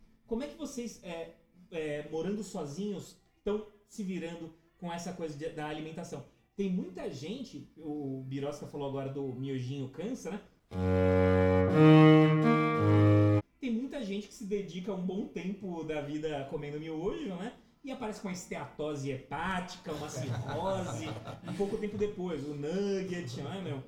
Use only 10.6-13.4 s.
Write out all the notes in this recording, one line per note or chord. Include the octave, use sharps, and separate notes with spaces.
F#2
D#3
A#3
G#2